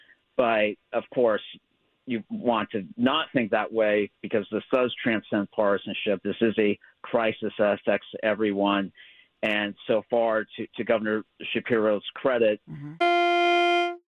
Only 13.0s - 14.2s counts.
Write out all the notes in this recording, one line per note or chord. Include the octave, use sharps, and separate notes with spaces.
F4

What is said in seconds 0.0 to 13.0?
But of course, you want to not think that way because this does transcend partisanship. This is a crisis that affects everyone. And so far, to, to Governor Shapiro's credit, mm-hmm.